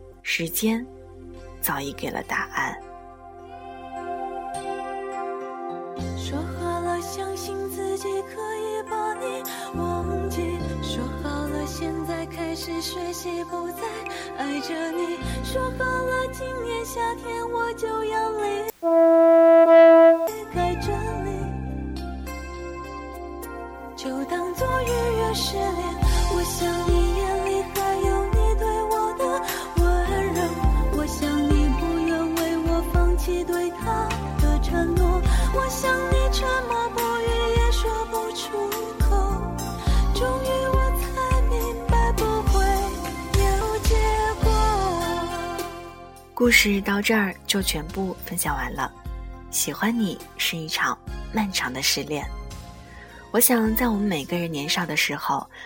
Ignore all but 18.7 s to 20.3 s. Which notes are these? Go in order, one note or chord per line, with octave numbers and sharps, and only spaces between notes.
E4
E4